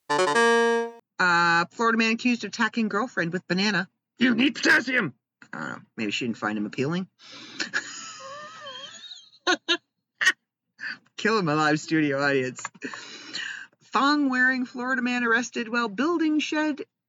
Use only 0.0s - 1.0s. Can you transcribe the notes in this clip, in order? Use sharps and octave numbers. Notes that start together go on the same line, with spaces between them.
D3
F#3
D3
A#3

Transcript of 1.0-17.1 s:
Uh, Florida man accused of attacking girlfriend with banana. You need potassium. I don't know. Maybe she didn't find him appealing. Killing my live studio audience. Thong wearing Florida man arrested while building shed